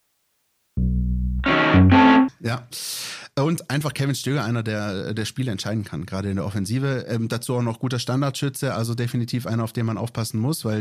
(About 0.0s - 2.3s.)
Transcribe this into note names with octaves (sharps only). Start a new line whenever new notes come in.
B1
D#3 F#3 C#4
F#2
A3 C4 C#4 A5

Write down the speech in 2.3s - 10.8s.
Ja. Und einfach Kevin Stöger, einer, der der Spiele entscheiden kann, gerade in der Offensive. Ähm, dazu auch noch guter Standardschütze, also definitiv einer, auf den man aufpassen muss, weil